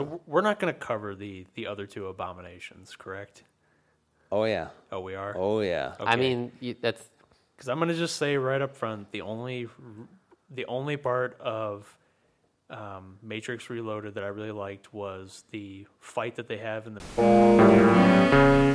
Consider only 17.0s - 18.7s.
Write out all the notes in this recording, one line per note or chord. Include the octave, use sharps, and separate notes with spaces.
A#2 G#3
A2 G3
F#3 B3 C#4
D1 C#3